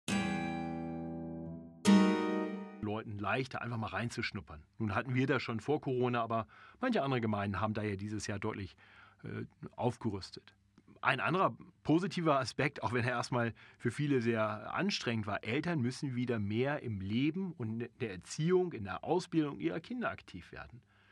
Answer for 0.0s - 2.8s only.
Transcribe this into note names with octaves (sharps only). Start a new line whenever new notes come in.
E2 G3 G5
G3 A3 D#4 F#4 A#4 D#5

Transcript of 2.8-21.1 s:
Leuten leichter, einfach mal reinzuschnuppern. Nun hatten wir das schon vor Corona, aber manche andere Gemeinden haben da ja dieses Jahr deutlich äh, aufgerüstet. Ein anderer positiver Aspekt, auch wenn er erstmal für viele sehr anstrengend war, Eltern müssen wieder mehr im Leben und in der Erziehung, in der Ausbildung ihrer Kinder aktiv werden.